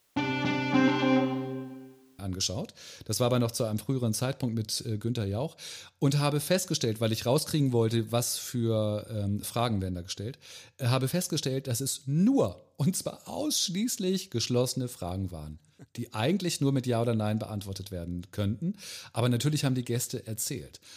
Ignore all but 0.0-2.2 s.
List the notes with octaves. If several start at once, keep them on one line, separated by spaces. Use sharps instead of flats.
C3 D4
D4
C4
D4
C4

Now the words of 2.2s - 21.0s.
angeschaut. Das war aber noch zu einem früheren Zeitpunkt mit äh, Günther Jauch und habe festgestellt, weil ich rauskriegen wollte, was für ähm, da gestellt, äh, habe festgestellt, dass es nur und zwar ausschließlich geschlossene Fragen waren, die eigentlich nur mit Ja oder Nein beantwortet werden könnten. Aber natürlich haben die Gäste erzählt.